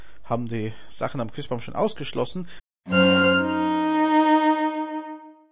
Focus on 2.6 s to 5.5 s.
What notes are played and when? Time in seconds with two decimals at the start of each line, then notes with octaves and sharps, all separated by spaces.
2.89 F#2 C5 F6
3.41 D#4